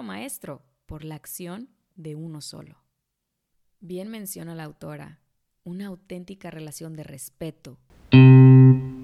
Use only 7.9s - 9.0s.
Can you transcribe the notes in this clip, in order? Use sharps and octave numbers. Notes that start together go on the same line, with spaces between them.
C3